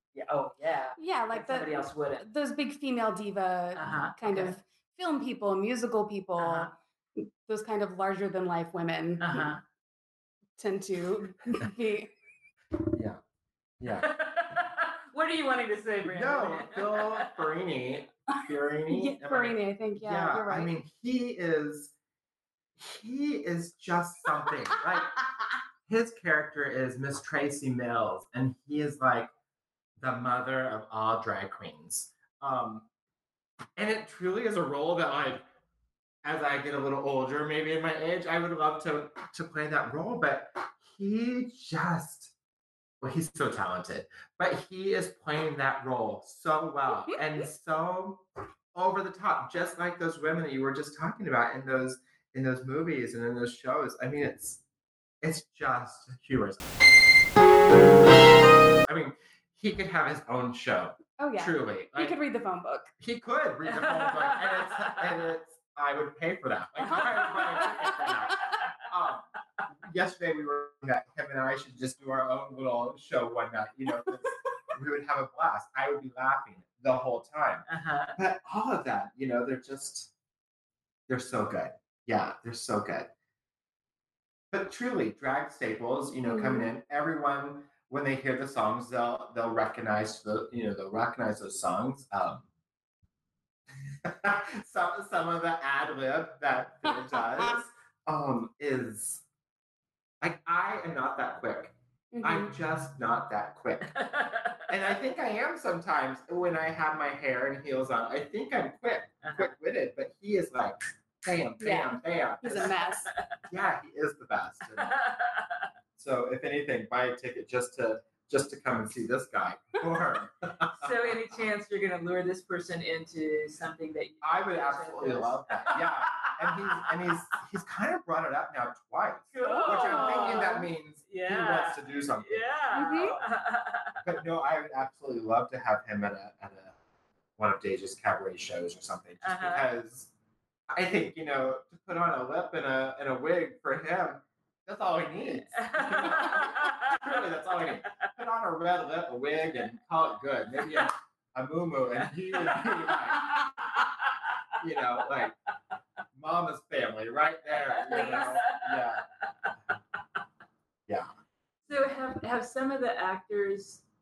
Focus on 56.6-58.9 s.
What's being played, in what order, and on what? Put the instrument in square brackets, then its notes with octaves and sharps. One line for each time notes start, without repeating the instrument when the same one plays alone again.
[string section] C7
[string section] F#3 [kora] G#4
[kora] G2 C#3 [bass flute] A#4
[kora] C3 E3 C4 [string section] E5 A#5 C6
[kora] C5 [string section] D#5